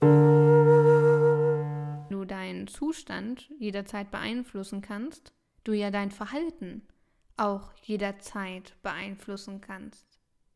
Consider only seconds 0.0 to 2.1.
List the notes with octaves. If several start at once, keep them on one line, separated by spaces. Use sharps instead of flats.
D3 A#4